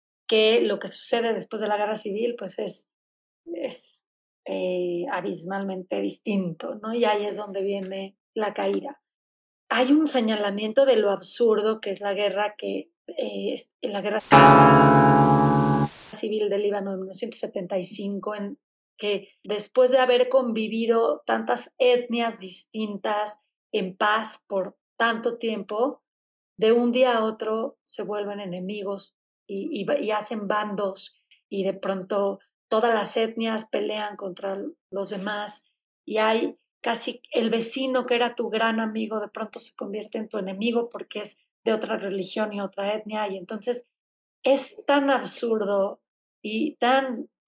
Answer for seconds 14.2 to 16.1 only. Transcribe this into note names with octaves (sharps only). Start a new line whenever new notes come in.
D2 C#3 E3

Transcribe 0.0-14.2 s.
que lo que sucede después de la guerra civil pues es, es eh, abismalmente distinto, ¿no? Y ahí es donde viene la caída. Hay un señalamiento de lo absurdo que es la guerra que eh, en la guerra